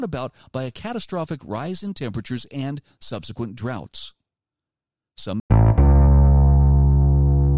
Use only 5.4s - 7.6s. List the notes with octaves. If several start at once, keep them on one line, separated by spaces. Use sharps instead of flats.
A1
C#2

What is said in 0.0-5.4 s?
about by a catastrophic rise in temperatures and subsequent droughts. Some